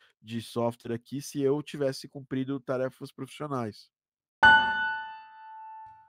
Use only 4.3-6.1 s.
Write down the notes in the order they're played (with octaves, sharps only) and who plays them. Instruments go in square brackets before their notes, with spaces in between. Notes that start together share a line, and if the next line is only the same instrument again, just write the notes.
[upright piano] A5 F#6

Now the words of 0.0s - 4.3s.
de software aqui se eu tivesse cumprido tarefas profissionais.